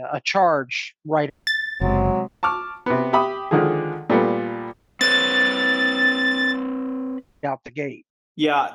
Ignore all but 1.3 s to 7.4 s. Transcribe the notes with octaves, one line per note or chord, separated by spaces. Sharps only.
A6
F#1 C3 F#3 G#3
A5 C#6 D6 F6
C3 B3
G4 E5 B5 D#6
D3 D#3 F3 G#3 G#4
A#2 G3 A3 B3
C4 B4 C#5 A6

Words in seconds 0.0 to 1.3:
a charge right